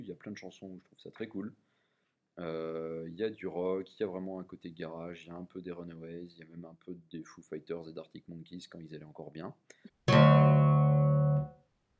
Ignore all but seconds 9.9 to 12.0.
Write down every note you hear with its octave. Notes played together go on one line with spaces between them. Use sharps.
D2 F#3